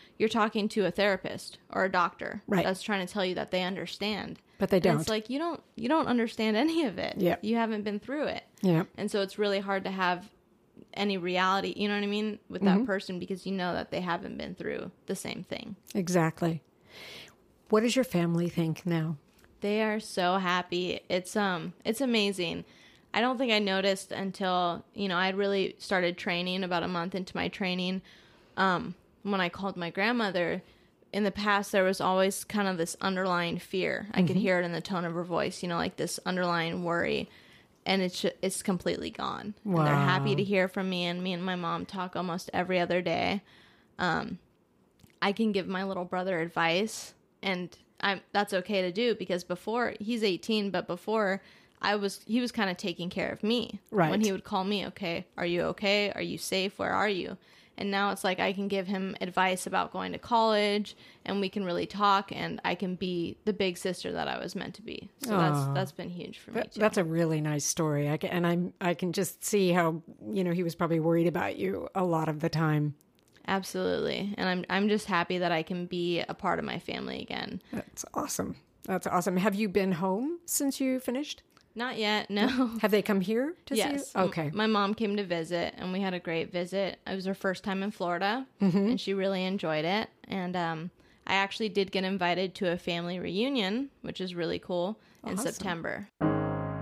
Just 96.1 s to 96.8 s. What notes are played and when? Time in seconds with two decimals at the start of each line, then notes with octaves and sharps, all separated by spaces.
96.21 G#1 G#2 D#3 G#3 C#4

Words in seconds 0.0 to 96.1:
you're talking to a therapist or a doctor Right. that's trying to tell you that they understand. But they don't. It's like you don't you don't understand any of it. Yeah. You haven't been through it. Yeah. And so it's really hard to have any reality, you know what I mean, with Mm-hmm. that person because you know that they haven't been through the same thing. Exactly. What does your family think now? They are so happy. It's um it's amazing. I don't think I noticed until, you know, I really started training about a month into my training. Um when I called my grandmother, in the past there was always kind of this underlying fear. I could hear it in the tone of her voice, you know, like this underlying worry. And it's it's completely gone. And they're happy to hear from me and me and my mom talk almost every other day. I can give my little brother advice and I'm that's okay to do because before he's 18 but before I was he was kind of taking care of me. Right. When he would call me, "Okay, are you okay? Are you safe? Where are you?" And now it's like I can give him advice about going to college and we can really talk and I can be the big sister that I was meant to be. So Aw. that's that's been huge for me too. That's a really nice story. I can, and I'm I can just see how you know he was probably worried about you a lot of the time. Absolutely. And I'm I'm just happy that I can be a part of my family again. That's awesome. That's awesome. Have you been home since you finished? Not yet. No. Have they come here to Yes. see you? Okay. My mom came to visit and we had a great visit. It was her first time in Florida Mm-hmm. and she really enjoyed it. And um, I actually did get invited to a family reunion, which is really cool, in September.